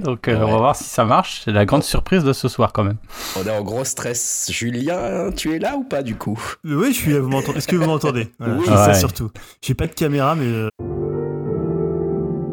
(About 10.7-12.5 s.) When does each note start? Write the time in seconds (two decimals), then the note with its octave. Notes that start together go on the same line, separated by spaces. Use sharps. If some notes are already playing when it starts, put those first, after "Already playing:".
10.79 G1 G2 D3 F4
10.90 G4
11.01 A4
11.12 A#4
11.45 E2 E3 G3 A4
11.53 E4
11.62 F4
11.70 G4
11.78 A4
11.90 F4
12.01 G4
12.12 E2 D3 F3 A3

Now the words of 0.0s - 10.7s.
donc euh, on va voir si ça marche. C'est la grande surprise de ce soir quand même. On est en gros stress. Julien, tu es là ou pas du coup? Oui, je suis là. Vous m'entendez Est-ce que vous m'entendez? Oui, ça surtout. J'ai pas de caméra mais